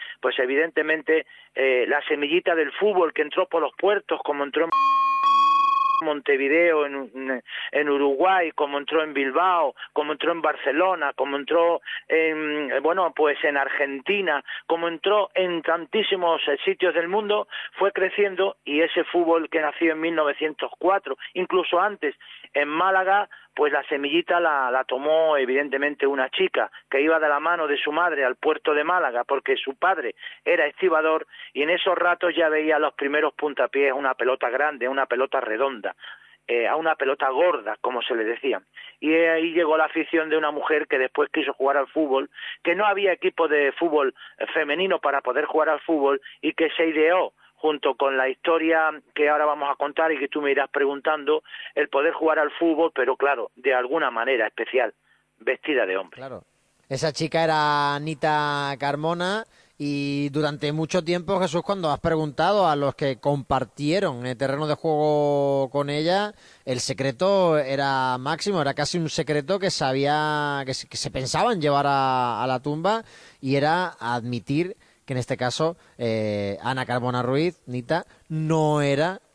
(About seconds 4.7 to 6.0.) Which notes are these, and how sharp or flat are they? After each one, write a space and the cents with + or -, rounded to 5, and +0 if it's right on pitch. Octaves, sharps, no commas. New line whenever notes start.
C#6 -40
C#6 -5